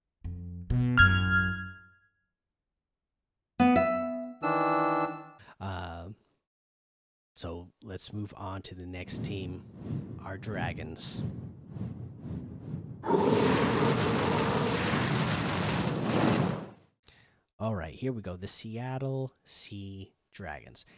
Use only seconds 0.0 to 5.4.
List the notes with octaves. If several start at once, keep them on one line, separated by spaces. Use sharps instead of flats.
F2
B2
A1 F#2 F6 G#6
B3
E5
D#3 E3 D4 E6